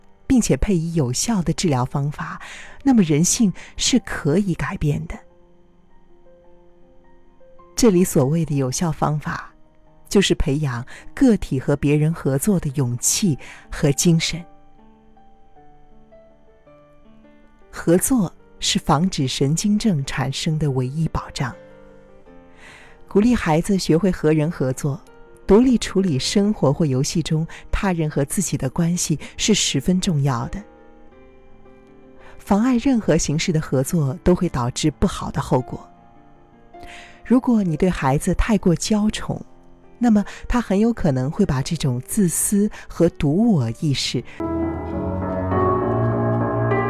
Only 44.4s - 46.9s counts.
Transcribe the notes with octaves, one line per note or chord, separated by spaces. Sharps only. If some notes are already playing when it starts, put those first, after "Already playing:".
Already playing: E1 E4
D2
F#1
F#2
A#1 F#4
A#2
A#1
A#2
G4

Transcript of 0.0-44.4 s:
并且配以有效的治疗方法，那么人性是可以改变的。这里所谓的有效方法，就是培养个体和别人合作的勇气和精神。合作是防止神经症产生的唯一保障。鼓励孩子学会和人合作，独立处理生活或游戏中他人和自己的关系是十分重要的。妨碍任何形式的合作，都会导致不好的后果。如果你对孩子太过娇宠，那么他很有可能会把这种自私和独我意识